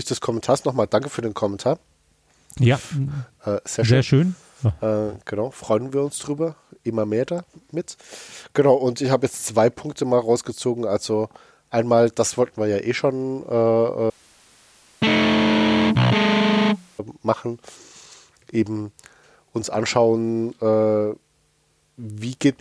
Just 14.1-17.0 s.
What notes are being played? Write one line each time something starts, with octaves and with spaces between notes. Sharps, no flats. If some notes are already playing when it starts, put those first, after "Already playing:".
A3 D#4
B1
G#3 A4